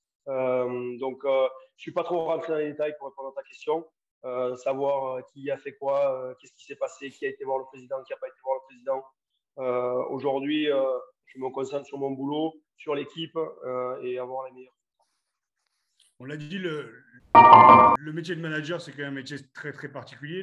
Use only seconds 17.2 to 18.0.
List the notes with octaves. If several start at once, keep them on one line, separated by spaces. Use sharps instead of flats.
A#5 D6
A5 C6
A#5 D6